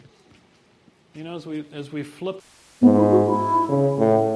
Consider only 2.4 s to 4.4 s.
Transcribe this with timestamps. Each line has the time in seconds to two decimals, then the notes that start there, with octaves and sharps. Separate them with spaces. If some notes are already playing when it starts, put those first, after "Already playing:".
2.81 G#2 B3
2.96 E4
3.11 F#4
3.26 E4
3.69 C#3
3.99 A2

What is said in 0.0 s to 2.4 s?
You know, as we, as we flip